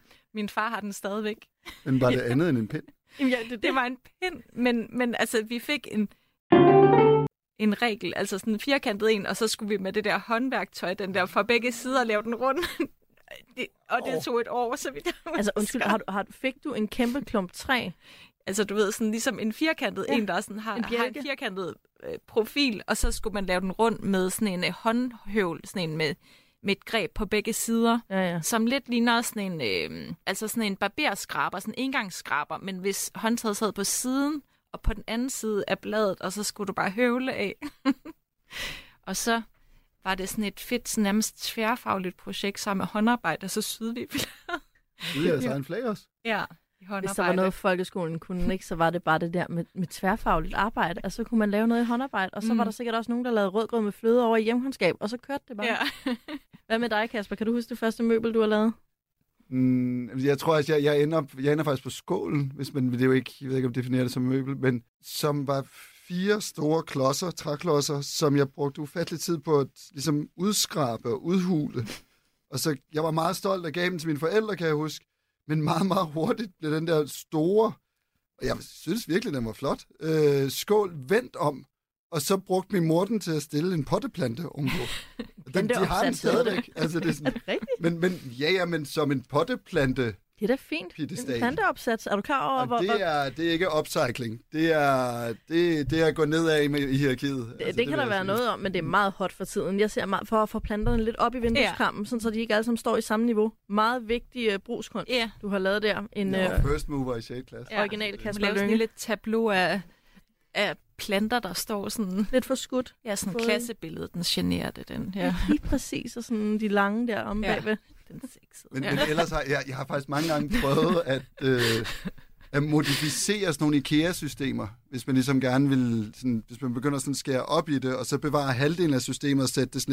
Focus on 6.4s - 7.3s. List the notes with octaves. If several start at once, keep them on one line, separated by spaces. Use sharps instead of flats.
D2 C#3 G3 F4
G4
G4
A#4
A4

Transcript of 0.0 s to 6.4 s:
Min far har den stadigvæk. Men var det andet end en pind? Jamen, ja, det, det var en pind, men, men altså, vi fik en,